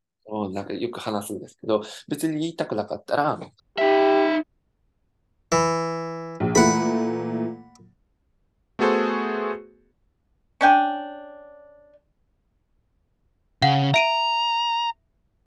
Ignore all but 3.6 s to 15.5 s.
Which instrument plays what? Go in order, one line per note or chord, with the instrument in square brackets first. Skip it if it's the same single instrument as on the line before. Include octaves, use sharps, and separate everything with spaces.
[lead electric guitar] D#4 E5 [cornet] G4
[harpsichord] E3
[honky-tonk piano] A#1
[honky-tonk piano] A#2 E3 A3 [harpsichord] F#5 B5
[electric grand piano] A3 B3 F#4 G#4 A4 C5
[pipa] C#4 D4 G5 G#5
[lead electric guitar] C#3 [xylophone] F5 F#5
[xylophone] E5 D7 D#7 [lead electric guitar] A#5